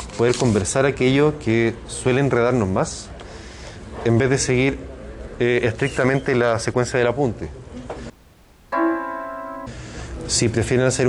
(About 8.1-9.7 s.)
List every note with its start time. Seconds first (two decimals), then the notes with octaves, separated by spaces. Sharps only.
8.72 C4 C#4 E4